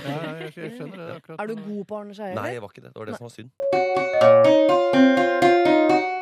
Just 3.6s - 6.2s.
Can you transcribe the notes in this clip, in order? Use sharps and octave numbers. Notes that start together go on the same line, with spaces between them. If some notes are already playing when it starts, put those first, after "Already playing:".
Already playing: C#5
F#4
F#4
D#5
A#2 C#5
D#4
F4
C4
F4
F4
D#4
F#4